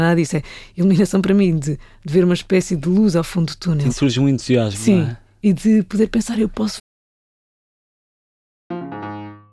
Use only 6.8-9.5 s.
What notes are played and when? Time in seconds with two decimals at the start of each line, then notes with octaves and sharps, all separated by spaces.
8.70 F3
8.81 C#3
8.92 G#2
9.02 G#2